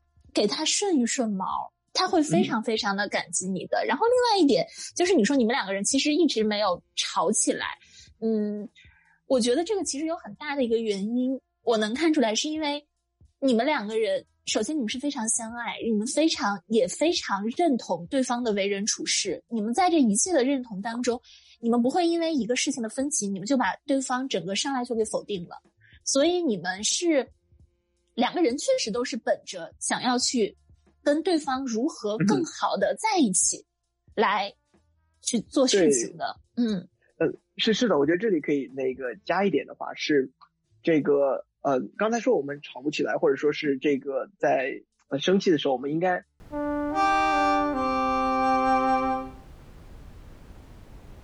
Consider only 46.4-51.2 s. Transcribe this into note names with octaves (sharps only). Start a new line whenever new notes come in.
D4
D#4 G4
D4
C4 G4